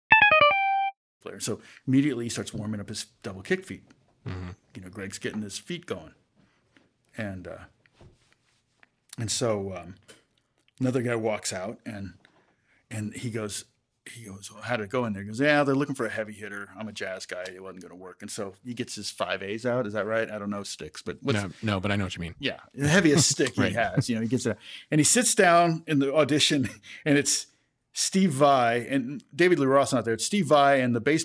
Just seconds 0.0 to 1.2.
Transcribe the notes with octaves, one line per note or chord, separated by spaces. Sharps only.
A5
G#5
D#5
D5
G5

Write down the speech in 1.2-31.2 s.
player." So immediately he starts warming up his double kick feet. You know, Greg's getting his feet going, and uh, and so um, another guy walks out and and he goes, he goes, well, how did it go in there? He goes, yeah, they're looking for a heavy hitter. I'm a jazz guy. It wasn't going to work. And so he gets his five A's out. Is that right? I don't know sticks, but what's, No, no, but I know what you mean. yeah, the heaviest stick he has. You know, he gets a, and he sits down in the audition, and it's Steve Vai and David Lee Roth's not there. It's Steve Vai, and the bass